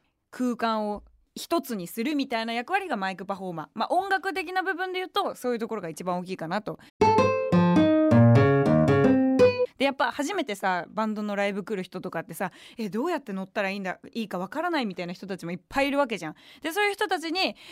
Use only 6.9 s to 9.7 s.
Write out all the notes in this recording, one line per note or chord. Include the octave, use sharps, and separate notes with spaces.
A4
C5
F3
D#4
A#2
C#3
D#2
C#3
C4
B4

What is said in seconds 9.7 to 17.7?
で、やっぱ初めてさ、バンドのライブ来る人とかってさ、え、どうやって乗ったらいいんだ、いいかわからないみたいな人たちもいっぱいいるわけじゃん。で、そういう人たちに、